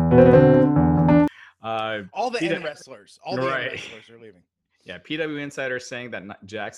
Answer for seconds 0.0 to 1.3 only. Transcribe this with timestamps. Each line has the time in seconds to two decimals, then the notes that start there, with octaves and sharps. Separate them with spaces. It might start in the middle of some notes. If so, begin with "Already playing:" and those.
Already playing: E2
0.11 B2 B3
0.18 C4
0.26 B3
0.33 D3 C4
0.54 D3
0.76 E2
0.97 E2
1.08 D4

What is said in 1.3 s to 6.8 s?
uh, all the P- wrestlers, all the right. wrestlers are leaving. Yeah, PW Insider is saying that Jax